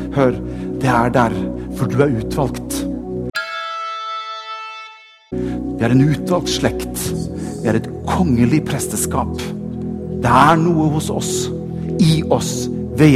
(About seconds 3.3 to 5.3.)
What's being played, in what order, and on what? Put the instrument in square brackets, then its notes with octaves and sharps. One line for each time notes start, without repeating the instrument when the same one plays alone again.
[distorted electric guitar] A4 [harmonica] E5 [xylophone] F6 G#6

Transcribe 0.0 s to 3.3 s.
Hør, det er der, for du er utvalgt.